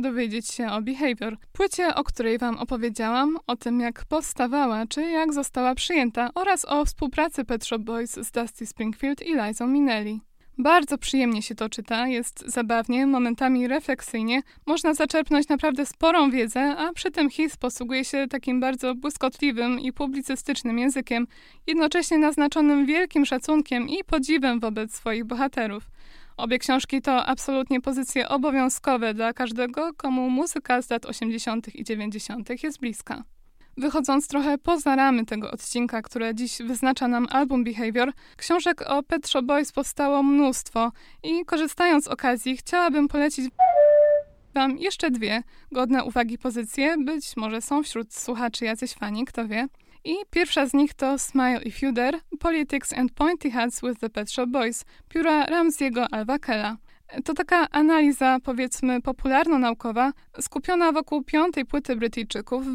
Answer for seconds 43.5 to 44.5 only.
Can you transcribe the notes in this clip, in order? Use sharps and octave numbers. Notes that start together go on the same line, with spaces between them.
F#5
F5
D5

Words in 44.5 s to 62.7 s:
Wam jeszcze dwie godne uwagi pozycje, być może są wśród słuchaczy jacyś fani, kto wie. I pierwsza z nich to Smile If You Dare, Politics and Pointy Hats with the Pet Shop Boys, pióra Ramsey'ego Alvakela. To taka analiza, powiedzmy, popularno-naukowa, skupiona wokół piątej płyty Brytyjczyków,